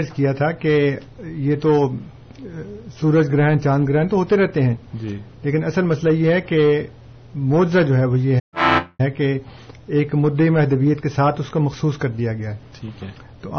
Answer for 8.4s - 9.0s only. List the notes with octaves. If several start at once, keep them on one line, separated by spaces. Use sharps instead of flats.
F2 D3 F3 C4 E4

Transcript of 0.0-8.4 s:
عرض کیا تھا کہ یہ تو سورج گرہن چاند گرہن تو ہوتے رہتے ہیں جی لیکن اصل مسئلہ یہ ہے کہ معوضہ جو ہے وہ یہ